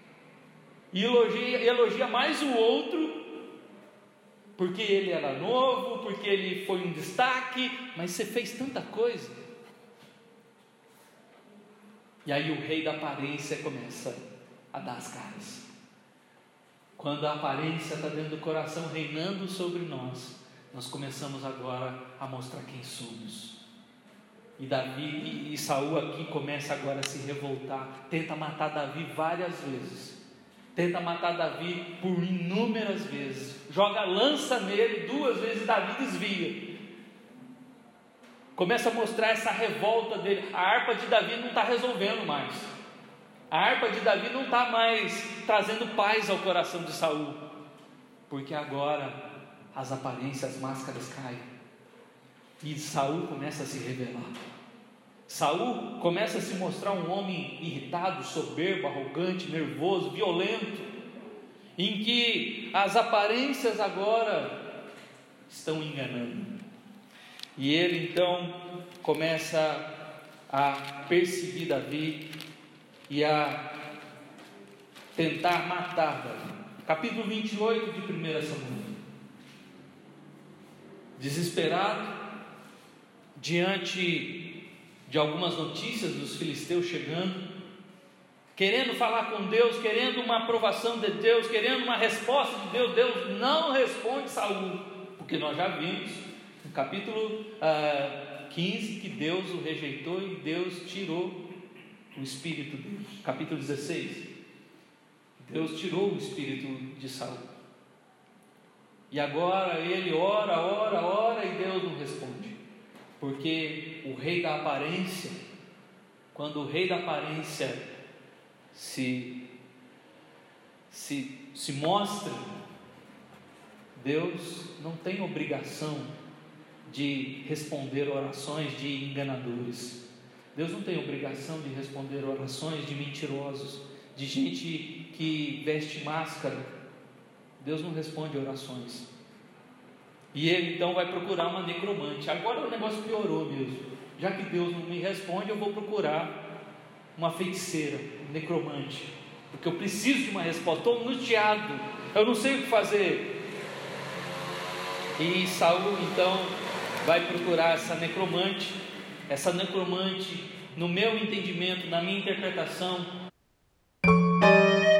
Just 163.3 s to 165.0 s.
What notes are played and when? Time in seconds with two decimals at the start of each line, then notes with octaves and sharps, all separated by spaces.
164.04 F3 A4 C#6 D7
164.42 G3 D5 D#5 G#5 C6 A6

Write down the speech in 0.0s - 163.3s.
e elogia, elogia mais o outro, porque ele era novo, porque ele foi um destaque, mas você fez tanta coisa. E aí o rei da aparência começa a dar as caras. Quando a aparência está dentro do coração reinando sobre nós, nós começamos agora a mostrar quem somos. E Davi e, e Saul aqui começa agora a se revoltar, tenta matar Davi várias vezes tenta matar Davi por inúmeras vezes, joga lança nele duas vezes, Davi desvia. Começa a mostrar essa revolta dele. A harpa de Davi não está resolvendo mais. A harpa de Davi não está mais trazendo paz ao coração de Saul, porque agora as aparências, as máscaras caem e Saul começa a se revelar. Saul começa a se mostrar um homem irritado, soberbo, arrogante, nervoso, violento, em que as aparências agora estão enganando. E ele então começa a perseguir Davi e a tentar matar Davi. Capítulo 28 de 1 Samuel. Desesperado, diante de algumas notícias dos filisteus chegando, querendo falar com Deus, querendo uma aprovação de Deus, querendo uma resposta de Deus. Deus não responde Saul, porque nós já vimos no capítulo uh, ah, 15 que Deus o rejeitou e Deus tirou o espírito dele. Capítulo 16. Deus tirou o espírito de Saul. E agora ele ora, ora, ora e Deus não responde. Porque o rei da aparência, quando o rei da aparência se, se, se mostra, Deus não tem obrigação de responder orações de enganadores. Deus não tem obrigação de responder orações de mentirosos, de gente que veste máscara. Deus não responde orações. E ele então vai procurar uma necromante. Agora o negócio piorou mesmo. Já que Deus não me responde, eu vou procurar uma feiticeira, um necromante. Porque eu preciso de uma resposta. Estou angustiado. Eu não sei o que fazer. E Saul então vai procurar essa necromante. Essa necromante no meu entendimento, na minha interpretação,